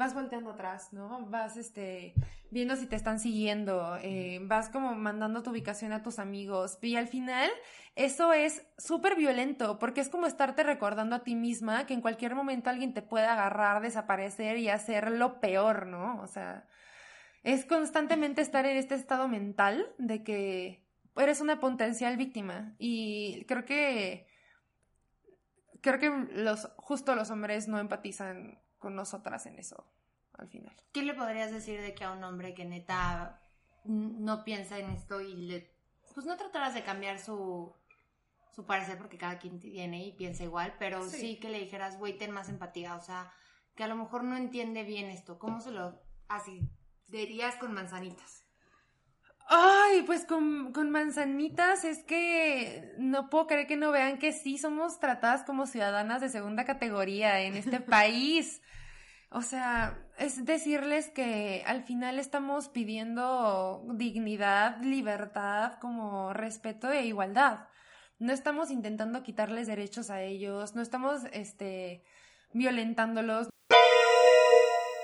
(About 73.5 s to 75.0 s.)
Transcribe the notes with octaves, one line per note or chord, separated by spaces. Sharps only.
A#4 B4 D#5 F5 B5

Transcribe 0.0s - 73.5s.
vas volteando atrás, ¿no? Vas, este, viendo si te están siguiendo, eh, vas como mandando tu ubicación a tus amigos. Y al final, eso es súper violento, porque es como estarte recordando a ti misma que en cualquier momento alguien te puede agarrar, desaparecer y hacer lo peor, ¿no? O sea, es constantemente estar en este estado mental de que eres una potencial víctima y creo que creo que los justo los hombres no empatizan con nosotras en eso al final. ¿Qué le podrías decir de que a un hombre que neta no piensa en esto y le pues no tratarás de cambiar su su parecer porque cada quien tiene y piensa igual, pero sí, que le dijeras, güey, ten más empatía, o sea, que a lo mejor no entiende bien esto, ¿cómo se lo así dirías con manzanitas? Ay, pues con, con manzanitas es que no puedo creer que no vean que sí somos tratadas como ciudadanas de segunda categoría en este país. O sea, es decirles que al final estamos pidiendo dignidad, libertad, como respeto e igualdad. No estamos intentando quitarles derechos a ellos, no estamos, este, violentándolos,